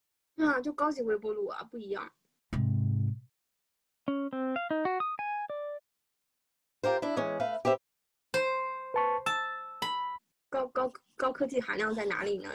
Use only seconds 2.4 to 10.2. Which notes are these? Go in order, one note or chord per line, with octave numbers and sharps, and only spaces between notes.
G#2 C3
C#4
C4
F5
D#4
F#4
D#6
G#5
D5
F4 G4 A#4 C5
D4 E4
E3 G#3 C#4
A3 B4 E5 F5
G4 B4 C5 E5
C5
B4 A5 C#6
A5 E6
B5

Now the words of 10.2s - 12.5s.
高高高科技含量在哪里呢？